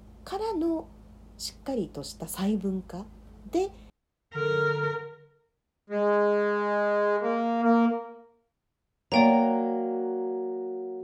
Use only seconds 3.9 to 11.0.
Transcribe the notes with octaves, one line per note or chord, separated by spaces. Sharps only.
D3 A#4 F6
G#3
A#3
A#3
F#3 A#3 D5 G5 A#5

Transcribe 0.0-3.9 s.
からのしっかりとした細分化で